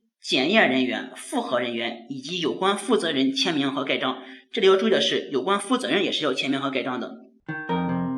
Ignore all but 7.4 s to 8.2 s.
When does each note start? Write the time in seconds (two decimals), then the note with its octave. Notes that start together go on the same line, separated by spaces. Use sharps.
7.49 D#3
7.69 F2 A#4
7.89 C3